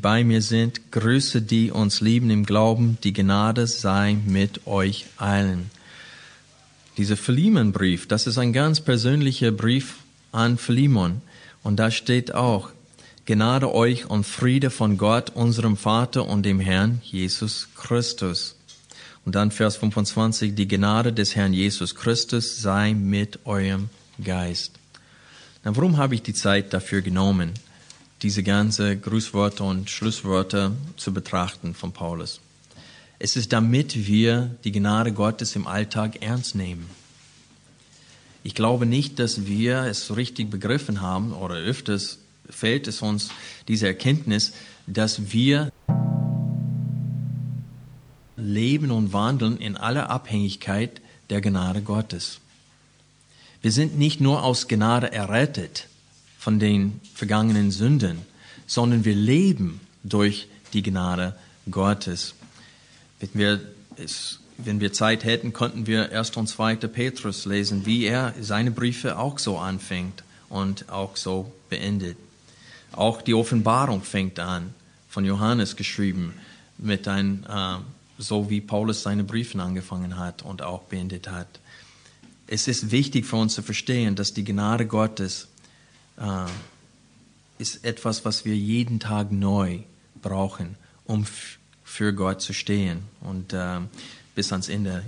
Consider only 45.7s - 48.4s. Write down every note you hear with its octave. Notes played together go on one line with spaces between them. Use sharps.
B2 D#3 F#3 A3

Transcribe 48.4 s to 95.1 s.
leben und wandeln in aller Abhängigkeit der Gnade Gottes. Wir sind nicht nur aus Gnade errettet von den vergangenen Sünden, sondern wir leben durch die Gnade Gottes. Wenn wir, es, wenn wir Zeit hätten, könnten wir 1. und 2. Petrus lesen, wie er seine Briefe auch so anfängt und auch so beendet. Auch die Offenbarung fängt an, von Johannes geschrieben, mit ein äh, so wie Paulus seine Briefe angefangen hat und auch beendet hat. Es ist wichtig für uns zu verstehen, dass die Gnade Gottes äh, ist etwas, was wir jeden Tag neu brauchen, um für Gott zu stehen und äh, bis ans Ende